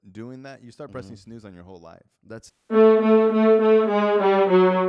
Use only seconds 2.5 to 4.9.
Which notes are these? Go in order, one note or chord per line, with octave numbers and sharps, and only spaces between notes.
A3
A3
A3
A3
G#3
G3
F#3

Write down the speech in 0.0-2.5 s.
doing that, you start Mm-hmm. pressing snooze on your whole life. That's